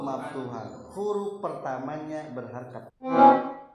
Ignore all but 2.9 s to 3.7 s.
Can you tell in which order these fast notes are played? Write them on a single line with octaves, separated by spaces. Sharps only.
C4 E3 B2 C#4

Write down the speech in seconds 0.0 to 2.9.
maftuhan huruf pertamanya berharkat